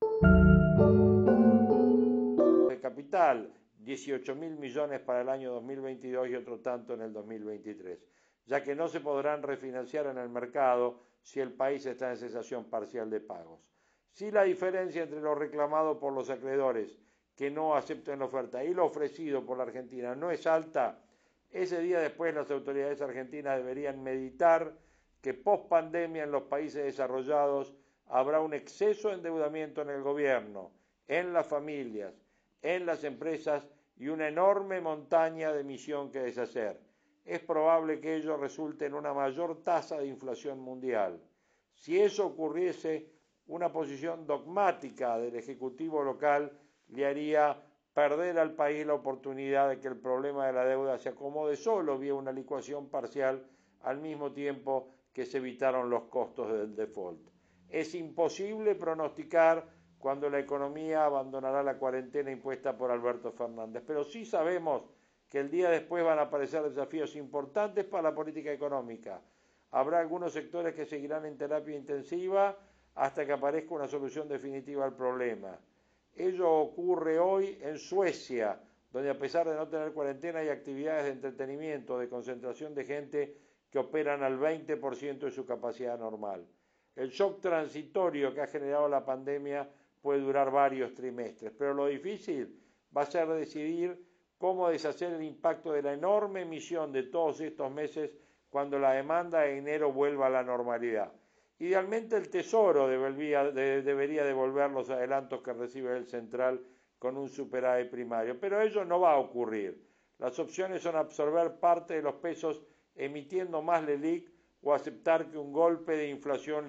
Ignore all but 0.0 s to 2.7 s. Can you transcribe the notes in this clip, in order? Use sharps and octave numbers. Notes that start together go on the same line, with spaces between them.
A4
G#1 D#2 D#3 F#3 E5 F6
G#2 G#3 F#4 A4 D5
A3 A#3 G4 A4 C5 F#5
B3 G#4 A4
E4 F#4 C5 D5